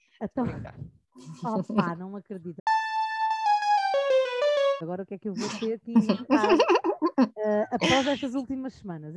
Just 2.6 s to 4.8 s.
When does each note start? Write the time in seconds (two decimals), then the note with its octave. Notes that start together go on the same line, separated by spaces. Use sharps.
2.67 A5
3.30 A5
3.46 G#5
3.62 G#5
3.77 G5
3.94 C#5
4.10 C5
4.25 B4
4.42 D5
4.57 C#5